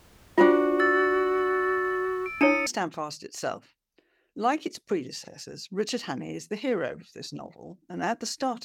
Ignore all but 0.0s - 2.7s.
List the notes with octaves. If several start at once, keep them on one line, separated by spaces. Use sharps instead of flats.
D4 D#4 F4 F#4 C5 G5
E6 A6
D7
D4 E4 C#5 D#6 C#7 D#7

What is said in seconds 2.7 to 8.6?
Standfast itself, like its predecessors, Richard Hannay is the hero of this novel, and at the start